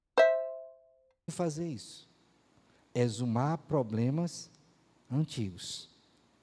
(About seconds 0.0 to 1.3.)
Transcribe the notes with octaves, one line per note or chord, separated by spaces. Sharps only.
C5 E5